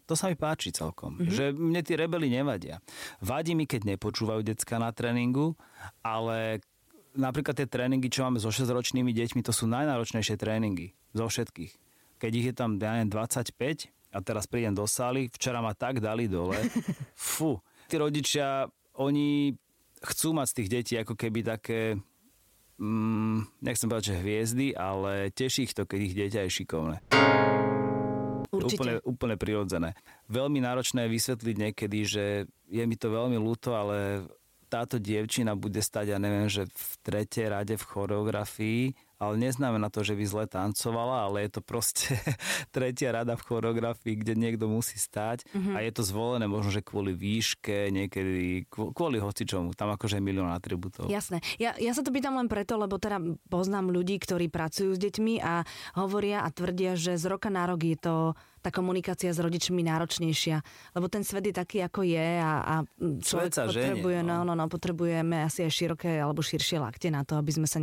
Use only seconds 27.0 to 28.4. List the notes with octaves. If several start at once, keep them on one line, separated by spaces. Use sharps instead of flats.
A2 C3 G#3 C#4 D#4 F5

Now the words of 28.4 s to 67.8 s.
Určite. Úplne, úplne prirodzené. Veľmi náročné je vysvetliť niekedy, že je mi to veľmi ľúto, ale táto dievčina bude stať, ja neviem, že v tretej rade v choreografii ale neznamená to, že by zle tancovala, ale je to proste tretia rada v choreografii, kde niekto musí stať mm-hmm. a je to zvolené možno, že kvôli výške, niekedy kvôli hocičomu, tam akože je milión atribútov. Jasné. Ja, ja sa to pýtam len preto, lebo teda poznám ľudí, ktorí pracujú s deťmi a hovoria a tvrdia, že z roka na rok je to tá komunikácia s rodičmi náročnejšia, lebo ten svet je taký, ako je a, a človek sa potrebuje, ženie, no. No, no, no, potrebujeme asi aj široké alebo širšie lakte na to, aby sme sa